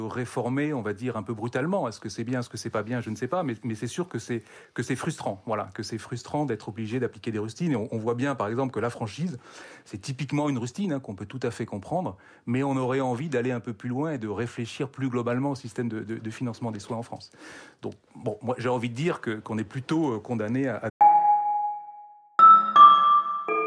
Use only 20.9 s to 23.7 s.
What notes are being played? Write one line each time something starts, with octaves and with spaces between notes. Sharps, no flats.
G#5
E6
D6
A4